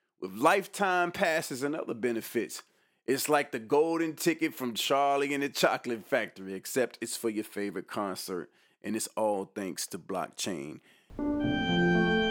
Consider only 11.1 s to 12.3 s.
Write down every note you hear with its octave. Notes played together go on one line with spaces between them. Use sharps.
D4
F1 G5
F3
A3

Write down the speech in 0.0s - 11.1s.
with lifetime passes and other benefits. It's like the golden ticket from Charlie and the Chocolate Factory, except it's for your favorite concert, and it's all thanks to blockchain.